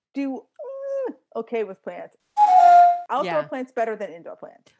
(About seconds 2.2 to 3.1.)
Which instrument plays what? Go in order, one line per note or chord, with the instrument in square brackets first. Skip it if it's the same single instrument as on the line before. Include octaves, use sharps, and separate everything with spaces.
[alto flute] G#5
F#5
F5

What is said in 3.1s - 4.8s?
Outdoor Yeah. plants better than indoor plants.